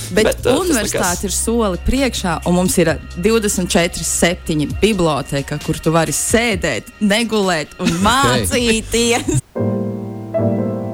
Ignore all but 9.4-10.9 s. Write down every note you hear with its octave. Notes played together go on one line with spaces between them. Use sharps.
A2 G3 A#3 C5
E5
A2 G3 A#3 D5
C5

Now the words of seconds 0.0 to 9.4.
Bet, Bet tas universitāte ir soli priekšā, un mums ir 24, 7 biblioteka, kur tu vari sēdēt, negulēt un mācīties.